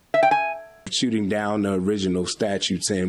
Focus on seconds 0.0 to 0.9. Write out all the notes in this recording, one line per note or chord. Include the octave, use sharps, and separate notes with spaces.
E5
G5
G#5